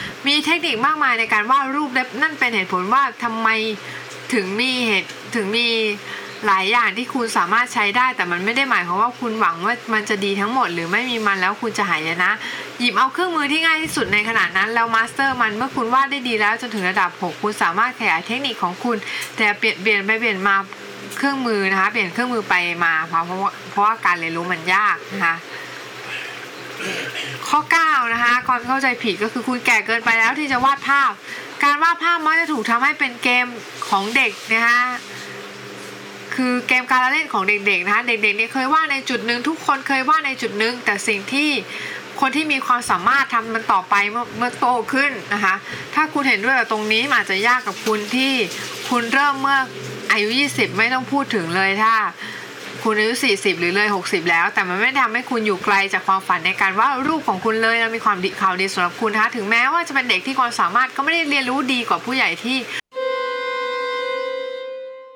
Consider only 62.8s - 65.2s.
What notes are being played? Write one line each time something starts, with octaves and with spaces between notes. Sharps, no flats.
B4 C5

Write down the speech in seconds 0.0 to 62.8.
มีเทคนิคมากมายในการวาดรูปนั่นเป็นเหตุผลว่าทำไมถึงมีเหตุถึงมีหลายอย่างที่คุณสามารถใช้ได้ แต่มันไม่ได้หมายความว่าคุณหวังว่ามันจะดีทั้งหมด หรือไม่มีมันแล้วคุณจะหายนะ หยิบเอาเครื่องมือที่ง่ายที่สุดในขณะนั้นแล้วมาสเตอร์มันเมื่อคุณวาดได้ดีแล้วจนถึงระดับ 6 คุณสามารถขยายเทคนิคของคุณ แต่เปลี่ยนเปลี่ยนไปเปลี่ยนมาเครื่องมือนะคะ เปลี่ยนเครื่องมือไปมาเพราะว่าเพราะว่าการเรียนรู้มันยากนะคะ ข้อ 9 นะคะความเข้าใจผิดก็คือคุณแก่เกินไปแล้วที่จะวาดภาพ การวาดภาพมักจะถูกทำให้เป็นเกมของเด็กนะคะคือเกมการเล่นของเด็กๆนะคะเด็กๆเนี่ยเคยว่าในจุดหนึ่งทุกคนเคยว่าในจุดหนึ่งแต่สิ่งที่คนที่มีความสามารถทำมันต่อไปเมื่อเมื่อโตขึ้นนะคะถ้าคุณเห็นด้วยกับตรงนี้อาจจะยากกับคุณที่คุณเริ่มเมื่อ อายุ 20 ไม่ต้องพูดถึงเลยถ้า คุณอายุ 40 หรือเลย 60 แล้ว แต่มันไม่ทำให้คุณอยู่ไกลจากความฝันในการว่ารูปของคุณเลยแล้วมีความดีข่าวดีสำหรับคุณนะคะถึงแม้ว่าจะเป็นเด็กที่ความสามารถก็ไม่ได้เรียนรู้ดีกว่าผู้ใหญ่ที่